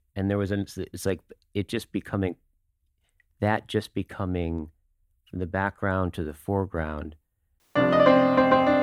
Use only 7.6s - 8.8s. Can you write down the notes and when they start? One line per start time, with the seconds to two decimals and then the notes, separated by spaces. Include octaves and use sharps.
7.75 C2 C3 F3 D4 D5
7.92 D#5
8.00 D5
8.06 C4 C5
8.37 C4 C5
8.51 C4 C5
8.67 D4